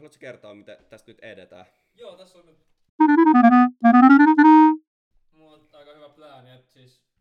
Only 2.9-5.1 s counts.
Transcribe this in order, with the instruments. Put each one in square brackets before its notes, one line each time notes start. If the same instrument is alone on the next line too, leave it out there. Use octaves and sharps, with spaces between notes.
[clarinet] D#4
D4
E4
D#4
B3
A#3
B3
A#3
B3
C4
C#4
D4
D#4
D4
D#4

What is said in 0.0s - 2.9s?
Haluatko kertoa, miten tästä nyt edetään? Joo, tässä on nyt